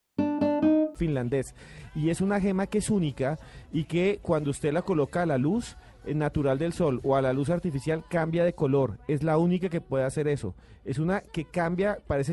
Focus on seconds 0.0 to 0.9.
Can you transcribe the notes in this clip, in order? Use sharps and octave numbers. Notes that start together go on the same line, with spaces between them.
D4
D4
D#4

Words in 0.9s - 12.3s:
finlandés. Y es una gema que es única y que cuando usted la coloca a la luz natural del sol o a la luz artificial cambia de color. Es la única que puede hacer eso. Es una que cambia, parece